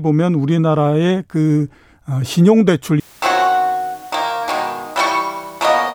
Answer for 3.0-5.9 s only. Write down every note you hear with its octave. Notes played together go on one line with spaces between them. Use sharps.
D#3 C4 C#4 F#4
D#3 A#3
B2 D#3 G#3
E3 G3 C4 C#6
C#3 A#3 B3 D#5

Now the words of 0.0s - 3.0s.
보면 우리나라의 그 어, 신용대출